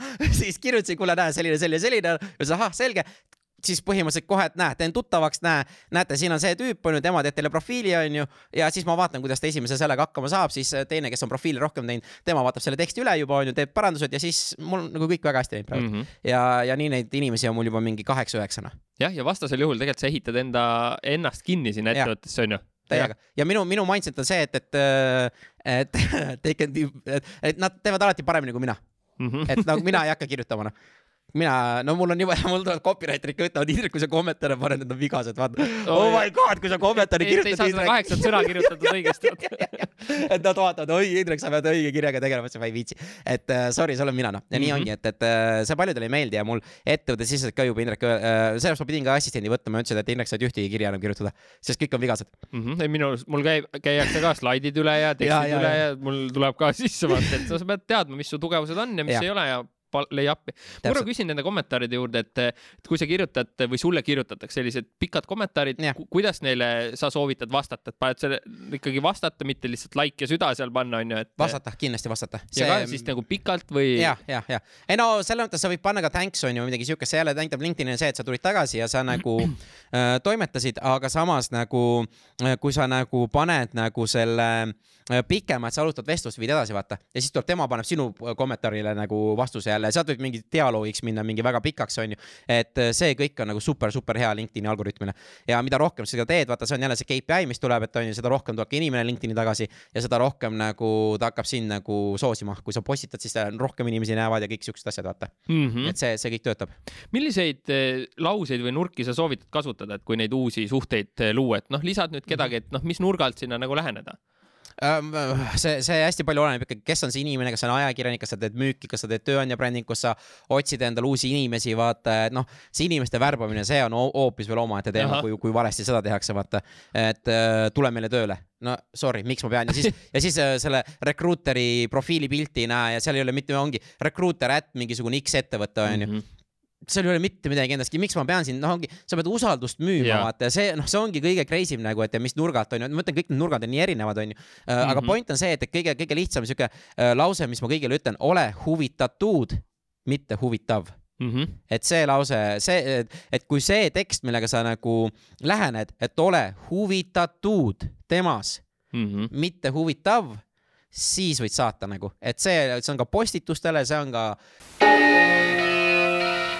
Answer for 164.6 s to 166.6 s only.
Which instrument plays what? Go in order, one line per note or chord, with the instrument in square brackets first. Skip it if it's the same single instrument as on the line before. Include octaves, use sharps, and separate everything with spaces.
[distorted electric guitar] B1 B3 [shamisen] D4 G#4 [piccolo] A#6
[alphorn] F3
[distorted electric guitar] B3 [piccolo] E5
[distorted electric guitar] A#4 B4